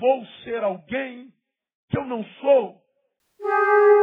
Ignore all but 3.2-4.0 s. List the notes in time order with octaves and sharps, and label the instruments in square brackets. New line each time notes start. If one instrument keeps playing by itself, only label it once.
[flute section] G4 G#4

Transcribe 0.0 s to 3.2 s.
vou ser alguém que eu não sou